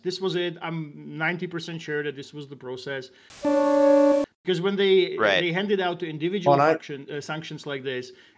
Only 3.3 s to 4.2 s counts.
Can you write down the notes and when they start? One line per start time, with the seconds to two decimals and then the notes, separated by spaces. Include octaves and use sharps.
3.45 D4 C#5